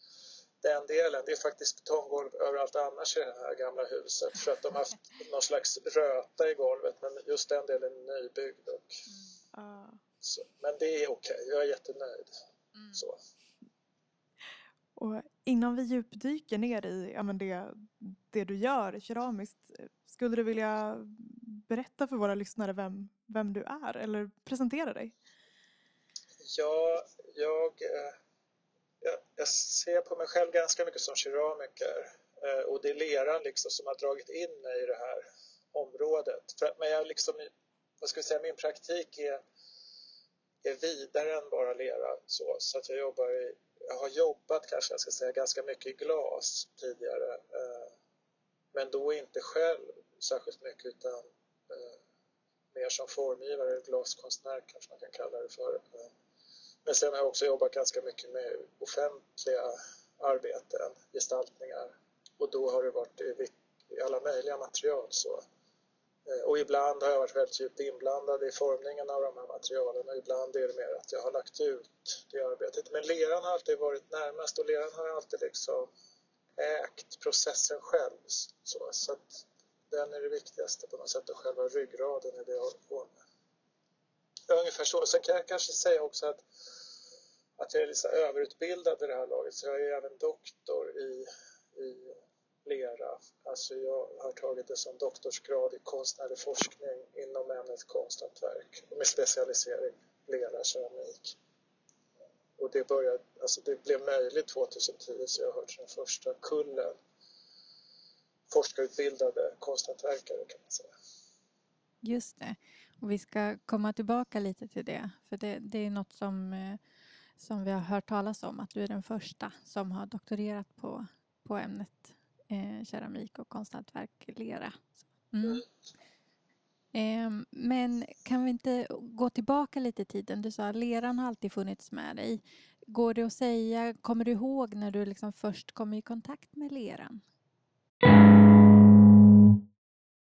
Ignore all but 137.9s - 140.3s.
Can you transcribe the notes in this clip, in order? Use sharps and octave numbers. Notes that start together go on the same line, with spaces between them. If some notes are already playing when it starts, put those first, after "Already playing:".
G#2 C3 B4